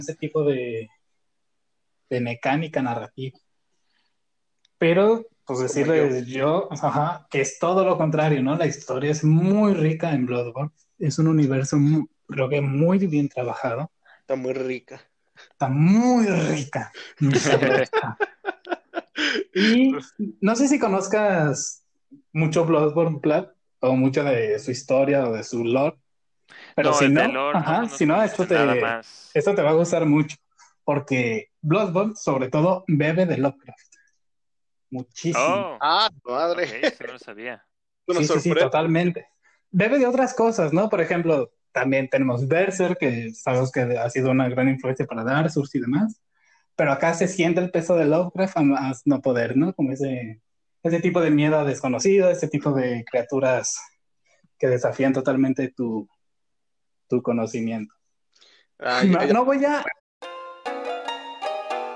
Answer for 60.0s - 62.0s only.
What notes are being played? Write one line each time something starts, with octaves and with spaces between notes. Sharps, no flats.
F4 C5
B3 C#4 D4 E4
B4 D#5 F5
C#4 A#5
G4 G#4 C#5 D#5
B3 F4 G4 A4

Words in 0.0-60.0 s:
este tipo de, de mecánica narrativa. Pero, pues decirles yo, que es todo lo contrario, ¿no? La historia es muy rica en Bloodborne. Es un universo, creo que muy bien trabajado. Está muy rica. Está muy rica. y no sé si conozcas mucho Bloodborne Blood o mucho de su historia o de su lore. Pero si no, si no, esto te, esto te va a gustar mucho porque Bloodborne, sobre todo, bebe de Lovecraft. Muchísimo. Oh. ah, madre. no lo sabía. Sí, sí, sí, totalmente. Bebe de otras cosas, ¿no? Por ejemplo, también tenemos Berser, que sabemos que ha sido una gran influencia para Dark Souls y demás. Pero acá se siente el peso de Lovecraft a más no poder, ¿no? Como ese, ese tipo de miedo desconocido, ese tipo de criaturas que desafían totalmente tu, tu conocimiento. no, voy a